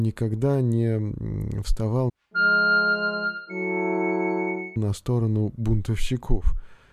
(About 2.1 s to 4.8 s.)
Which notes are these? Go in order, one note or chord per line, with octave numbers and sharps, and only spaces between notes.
F3 G#3 F6
F#3 E4 A4 C#7